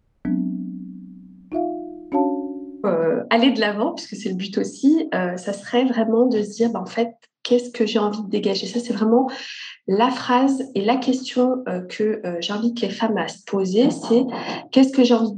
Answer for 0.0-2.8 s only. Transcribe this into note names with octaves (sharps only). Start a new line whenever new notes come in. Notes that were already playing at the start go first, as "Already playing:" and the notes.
F#3 G#3 B3 C4 D4
D#4 F4 E5 F5
C#4 D4 F#4 C#5 F5 A5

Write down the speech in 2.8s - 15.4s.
euh, aller de l'avant, puisque c'est le but aussi. Euh, ça serait vraiment de se dire, bah, en fait, qu'est-ce que j'ai envie de dégager Ça, c'est vraiment la phrase et la question que j'invite les femmes à se poser, c'est qu'est-ce que j'ai envie de